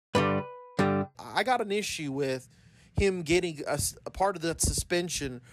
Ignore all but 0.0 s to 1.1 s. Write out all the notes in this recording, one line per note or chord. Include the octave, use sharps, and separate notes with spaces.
G2 D3 G3 B4
G2 D3 G3